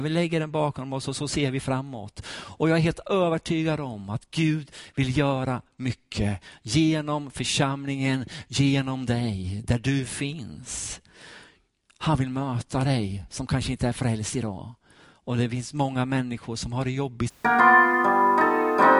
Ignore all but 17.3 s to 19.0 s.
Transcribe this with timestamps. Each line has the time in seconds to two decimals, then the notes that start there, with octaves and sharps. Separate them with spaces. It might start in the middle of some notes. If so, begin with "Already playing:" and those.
17.44 A#3 A#4 F#5
17.58 B3 F4 C6
18.04 G3
18.38 D#4 A4
18.78 G3 C4 D4 D#4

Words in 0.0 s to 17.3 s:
vi lägger den bakom oss och så ser vi framåt. Och jag är helt övertygad om att Gud vill göra mycket genom församlingen, genom dig, där du finns. Han vill möta dig som kanske inte är frälst idag. Och det finns många människor som har det jobbigt,